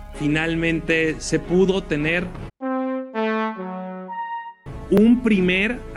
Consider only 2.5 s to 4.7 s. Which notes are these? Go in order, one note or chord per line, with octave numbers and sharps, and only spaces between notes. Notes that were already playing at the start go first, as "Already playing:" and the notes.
C4
A3
F#3
A#5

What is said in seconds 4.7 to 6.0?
un primer